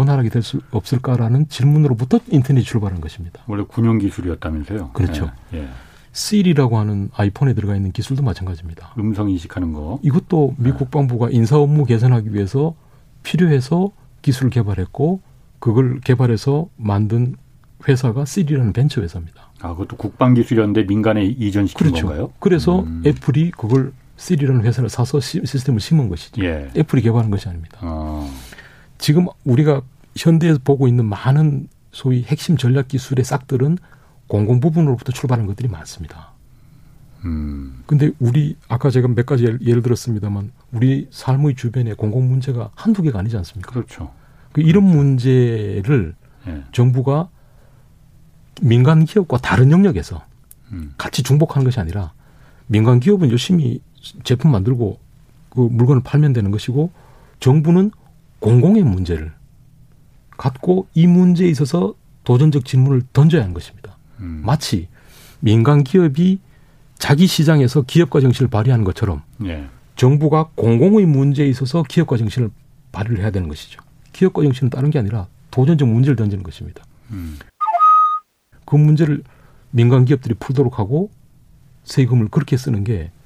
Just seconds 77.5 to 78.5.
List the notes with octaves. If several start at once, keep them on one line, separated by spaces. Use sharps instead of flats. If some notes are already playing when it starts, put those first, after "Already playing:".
D#6
A5
F5
D#6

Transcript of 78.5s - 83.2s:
그 문제를 민간 기업들이 풀도록 하고 세금을 그렇게 쓰는 게